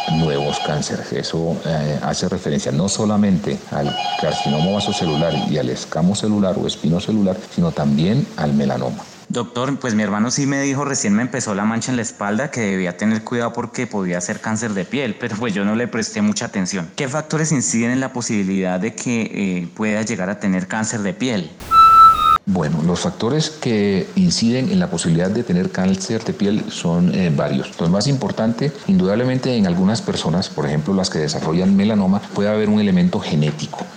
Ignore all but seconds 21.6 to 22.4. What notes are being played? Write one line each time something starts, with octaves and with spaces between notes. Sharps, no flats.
E6
E6
D#6